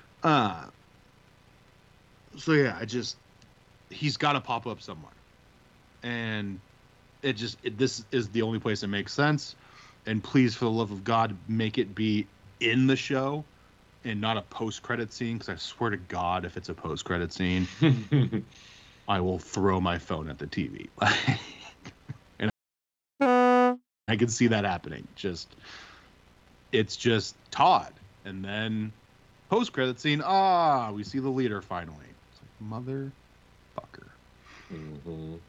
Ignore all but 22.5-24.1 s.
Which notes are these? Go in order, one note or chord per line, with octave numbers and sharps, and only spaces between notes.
C#4
B3